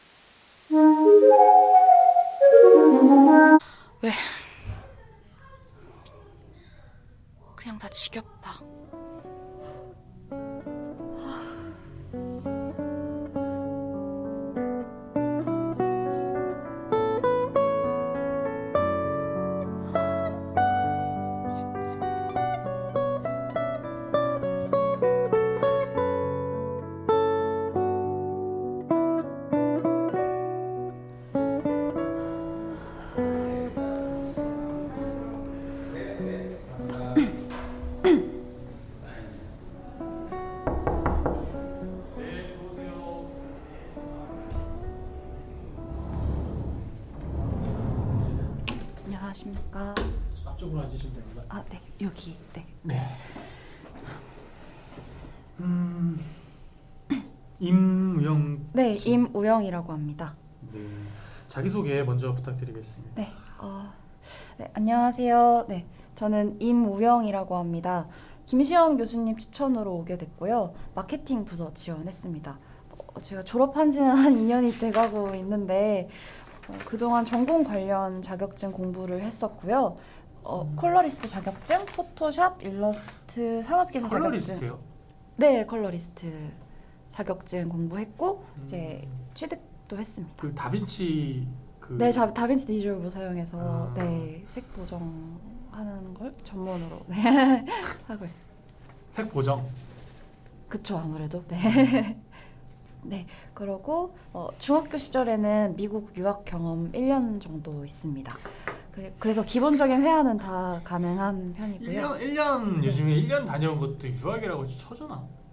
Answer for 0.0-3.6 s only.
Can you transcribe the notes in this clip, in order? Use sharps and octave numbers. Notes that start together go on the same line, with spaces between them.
D#4
G#4
C5
G#5
F#5
F#5
F5
C#5
A#4
F#4
D#4
C4
C#4
D#4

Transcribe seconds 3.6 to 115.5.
왜? 그냥 다 지겹다. 아, 네, 여기, 네. 임영 네, 임우영이라고 합니다. 네. 자기 소개 먼저 부탁드리겠습니다. 네, 어, 네, 안녕하세요. 네, 저는 임우영이라고 합니다. 김시영 교수님 추천으로 오게 됐고요. 마케팅 부서 지원했습니다. 어, 제가 졸업한 지는 한 2년이 돼가고 있는데 어, 그동안 전공 관련 자격증 공부를 했었고요. 어, colorist 자격증, Photoshop, 일러스트, 산업기사 자격증. colorist요? 네, colorist 자격증 공부했고 이제 취득도 했습니다. 그 다빈치 그 네, 자, 다빈치 디지털 사용해서 아. 네, 색 보정하는 걸 전문으로 네, 하고 있어요. 색 보정. 그쵸 아무래도 네. 네 그러고 어, 중학교 시절에는 미국 유학 경험 1년 정도 있습니다. 그래, 그래서 기본적인 회화는 다 가능한 편이고요. 1년 1년 요즘에 1년 다녀온 것도 유학이라고 쳐주나?